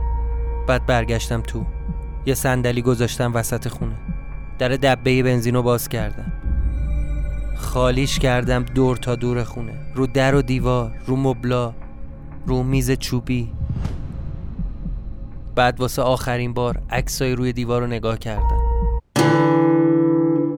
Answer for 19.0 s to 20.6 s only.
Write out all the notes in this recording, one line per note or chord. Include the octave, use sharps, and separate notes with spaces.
D3 E3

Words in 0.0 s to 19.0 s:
بعد برگشتم تو. یه صندلی گذاشتم وسط خونه. در دبه بنزین رو باز کردم. خالیش کردم دور تا دور خونه. رو در و دیوار رو مبلا رو میز چوبی. بعد واسه آخرین بار عکسای روی دیوار رو نگاه کردم.